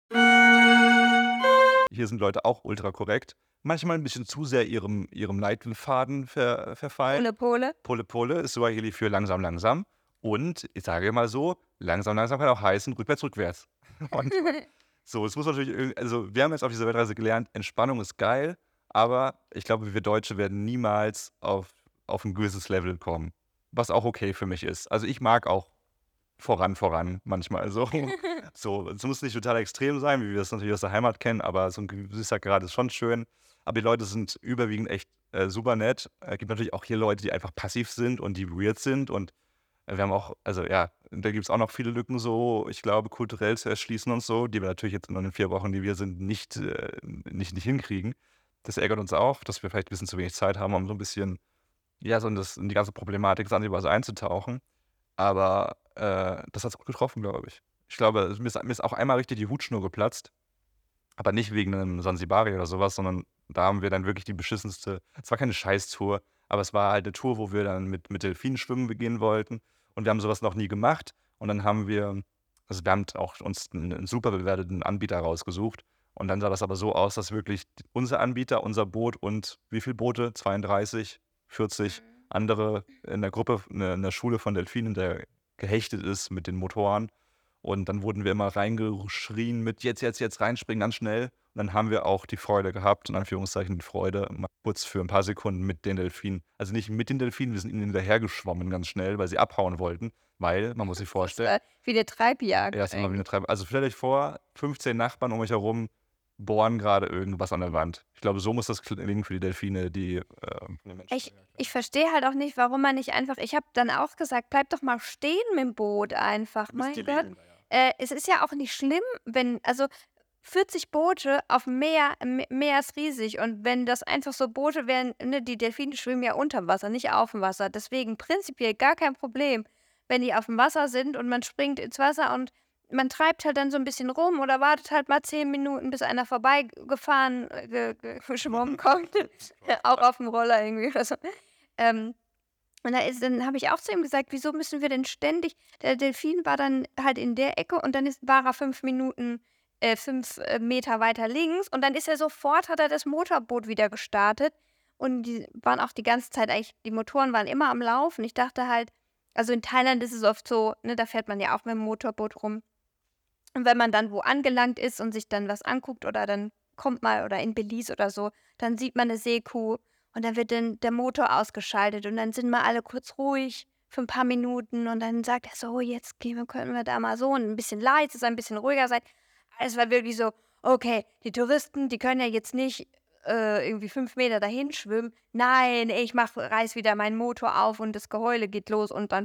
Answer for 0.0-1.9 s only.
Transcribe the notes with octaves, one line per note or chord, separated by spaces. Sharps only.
A#3 F#5
C5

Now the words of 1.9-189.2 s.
Hier sind Leute auch ultra korrekt. Manchmal ein bisschen zu sehr ihrem, ihrem Leitfaden ver, verfallen. Pole Pole. Pole Pole ist Swahili für langsam, langsam. Und ich sage mal so, langsam, langsam kann auch heißen, rückwärts, rückwärts. Und so, es muss natürlich, also wir haben jetzt auf dieser Weltreise gelernt, Entspannung ist geil, aber ich glaube, wir Deutsche werden niemals auf, auf ein gewisses Level kommen. Was auch okay für mich ist. Also ich mag auch voran, voran manchmal so. so, es muss nicht total extrem sein, wie wir es natürlich aus der Heimat kennen, aber so ein gewisser Grad ist schon schön. Aber die Leute sind überwiegend echt äh, super nett. Es gibt natürlich auch hier Leute, die einfach passiv sind und die weird sind und äh, wir haben auch, also ja, da gibt es auch noch viele Lücken so, ich glaube, kulturell zu erschließen und so, die wir natürlich jetzt in den vier Wochen, die wir sind, nicht, äh, nicht, nicht hinkriegen. Das ärgert uns auch, dass wir vielleicht ein bisschen zu wenig Zeit haben, um so ein bisschen, ja, so in, das, in die ganze Problematik Sansibar einzutauchen. Aber äh, das hat es gut getroffen, glaube ich. Ich glaube, mir ist, mir ist auch einmal richtig die Hutschnur geplatzt. Aber nicht wegen einem Sansibari oder sowas, sondern da haben wir dann wirklich die beschissenste, es war keine Scheißtour, aber es war halt eine Tour, wo wir dann mit, mit Delfinen schwimmen beginnen wollten. Und wir haben sowas noch nie gemacht. Und dann haben wir, also wir haben auch uns einen, einen super bewerteten Anbieter rausgesucht. Und dann sah das aber so aus, dass wirklich unser Anbieter, unser Boot und wie viele Boote? 32, 40 andere in der Gruppe, eine, eine Schule von Delfinen, der gehechtet ist mit den Motoren. Und dann wurden wir immer reingeschrien mit jetzt, jetzt, jetzt reinspringen, ganz schnell. Und dann haben wir auch die Freude gehabt, in Anführungszeichen die Freude, mal kurz für ein paar Sekunden mit den Delfinen. Also nicht mit den Delfinen, wir sind ihnen hinterhergeschwommen ganz schnell, weil sie abhauen wollten. Weil, man muss sich vorstellen, wie eine Treibjagd. ja, ist immer wie eine Treib Also stellt euch vor, 15 Nachbarn um euch herum bohren gerade irgendwas an der Wand. Ich glaube, so muss das klingen für die Delfine, die äh, Menschen. Ich, ich verstehe halt auch nicht, warum man nicht einfach. Ich habe dann auch gesagt, bleib doch mal stehen mit dem Boot einfach. Mein Gott. ja. Äh, es ist ja auch nicht schlimm, wenn, also 40 Boote auf dem Meer, Meer ist riesig und wenn das einfach so Boote wären, ne, die Delfine schwimmen ja unter Wasser, nicht auf dem Wasser. Deswegen prinzipiell gar kein Problem, wenn die auf dem Wasser sind und man springt ins Wasser und man treibt halt dann so ein bisschen rum oder wartet halt mal 10 Minuten, bis einer vorbeigefahren, äh, ge, ge, geschwommen kommt. auch auf dem Roller irgendwie oder so. Ähm, und da ist, dann habe ich auch zu ihm gesagt, wieso müssen wir denn ständig, der Delfin war dann halt in der Ecke und dann ist, war er fünf Minuten, äh, fünf äh, Meter weiter links und dann ist er sofort, hat er das Motorboot wieder gestartet und die waren auch die ganze Zeit eigentlich, die Motoren waren immer am Laufen. Ich dachte halt, also in Thailand ist es oft so, ne, da fährt man ja auch mit dem Motorboot rum. Und wenn man dann wo angelangt ist und sich dann was anguckt oder dann kommt mal oder in Belize oder so, dann sieht man eine Seekuh und dann wird dann der Motor ausgeschaltet und dann sind wir alle kurz ruhig für ein paar Minuten und dann sagt er so, jetzt gehen wir, können wir da mal so und ein bisschen leise sein, ein bisschen ruhiger sein. Es war wirklich so, okay, die Touristen, die können ja jetzt nicht äh, irgendwie fünf Meter dahin schwimmen. Nein, ich mach, reiß wieder meinen Motor auf und das Geheule geht los und dann